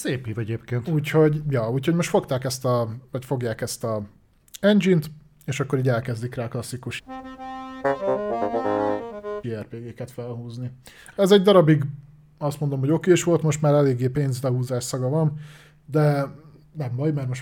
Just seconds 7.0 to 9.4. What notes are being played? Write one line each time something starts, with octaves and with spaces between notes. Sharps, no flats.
C4
C4
C4
C#3 C4
G3
C3
G#3
A#2 A#3
G#2
A#2 C4
G#2
C#4
C4
A#3
G#3
G#3